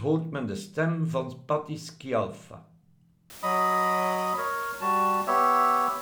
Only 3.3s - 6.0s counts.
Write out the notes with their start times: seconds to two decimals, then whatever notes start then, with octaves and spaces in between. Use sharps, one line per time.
3.43 F#3 D#5 B5 D#6
4.38 A#4 C#5
4.81 G3 F#4 A5
5.27 B3 G4 C#5 E5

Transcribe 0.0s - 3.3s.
hoort men de stem van Patti Scialfa.